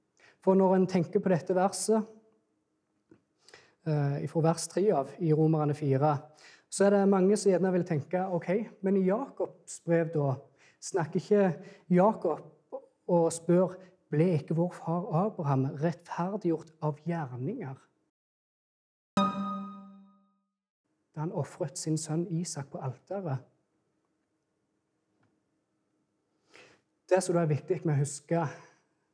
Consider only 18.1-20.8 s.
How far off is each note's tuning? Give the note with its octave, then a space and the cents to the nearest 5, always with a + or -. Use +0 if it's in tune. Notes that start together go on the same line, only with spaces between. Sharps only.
G3 +0 D#6 +0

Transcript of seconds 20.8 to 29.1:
da han ofret sin sønn Isak på alteret? Det som er viktig med å huske